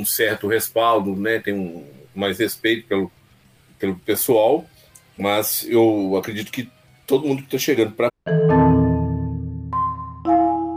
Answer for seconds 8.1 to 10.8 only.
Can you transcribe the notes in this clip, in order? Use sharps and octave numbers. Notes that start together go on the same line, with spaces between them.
D#3 E3 A4
E2 A#2 D#3 C4 A5 A6
C6
E4 F5 G#5